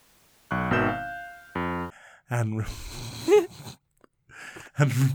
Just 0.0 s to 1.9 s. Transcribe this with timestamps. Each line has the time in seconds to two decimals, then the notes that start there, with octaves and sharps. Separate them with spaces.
0.51 B1 C#6 F#6
0.71 G#1 B2 D#3 E5 G6 E7
0.89 F5
1.55 F2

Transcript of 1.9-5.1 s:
and, re- and